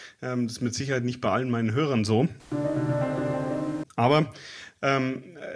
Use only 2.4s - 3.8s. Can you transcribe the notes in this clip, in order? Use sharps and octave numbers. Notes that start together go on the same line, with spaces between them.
D3 D4
D#3 D#4
D3 D4
D3 D4
C4
D3 D4
C4
D#3 D#4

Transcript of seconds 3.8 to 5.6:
Aber ähm,